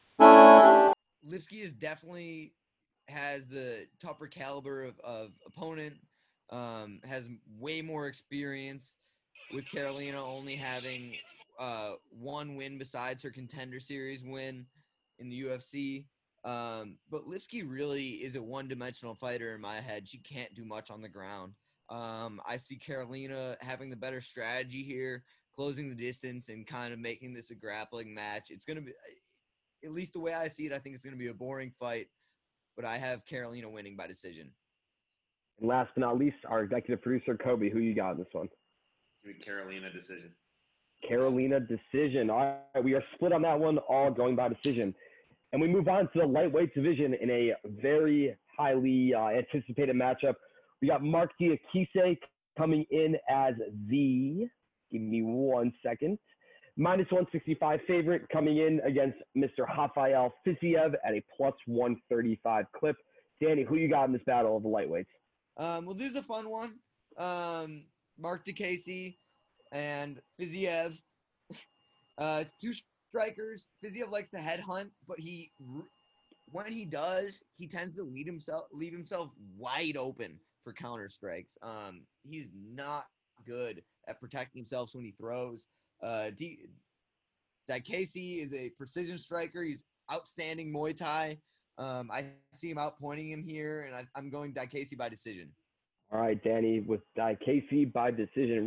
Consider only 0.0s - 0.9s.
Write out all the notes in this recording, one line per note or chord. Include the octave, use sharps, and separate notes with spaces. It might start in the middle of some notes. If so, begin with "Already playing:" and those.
A3 C#4 D4 E4 A4 G#5
D4 G4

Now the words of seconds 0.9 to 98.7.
Lipski is definitely has the tougher caliber of, of opponent, um, has way more experience with Carolina only having uh, one win besides her contender series win in the UFC. Um, but Lipski really is a one dimensional fighter in my head. She can't do much on the ground. Um, I see Carolina having the better strategy here, closing the distance and kind of making this a grappling match. It's going to be, at least the way I see it, I think it's going to be a boring fight, but I have Carolina winning by decision. And last but not least, our executive producer, Kobe, who you got in this one? Give me Carolina decision. Carolina decision. All right, we are split on that one, all going by decision. And we move on to the lightweight division in a very highly uh, anticipated matchup. We got Marc Diakiese coming in as the, give me one second, minus 165 favorite coming in against Mr. Rafael Fiziev at a plus 135 clip. Danny, who you got in this battle of the lightweights? Um, well, this is a fun one. Um, Marc Diakiese and Fiziev. Uh, two strikers. Fiziev likes to headhunt, but he, when he does, he tends to lead himself, leave himself wide open for counter strikes. Um, he's not good at protecting himself when he throws. Uh, D- Casey is a precision striker. He's outstanding Muay Thai. Um, I see him outpointing him here, and I, I'm going Casey by decision. All right, Danny, with Casey by decision.